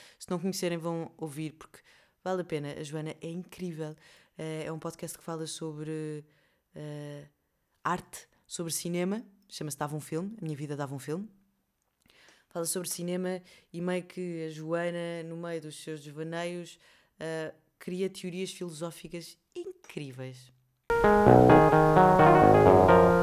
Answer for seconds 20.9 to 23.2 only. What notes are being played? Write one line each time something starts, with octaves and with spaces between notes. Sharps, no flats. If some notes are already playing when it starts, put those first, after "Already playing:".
Already playing: A#4
G#3
B1
D#3 G#4
D#3
F#3
D#3 F#4
F4
F#4
G#1
G#4
F#2
F3 A#4